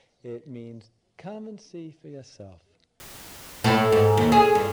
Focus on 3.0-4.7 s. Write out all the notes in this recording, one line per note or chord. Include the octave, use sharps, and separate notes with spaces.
A2
G#2
D#2
G#4
G2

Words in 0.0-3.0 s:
it means come and see for yourself.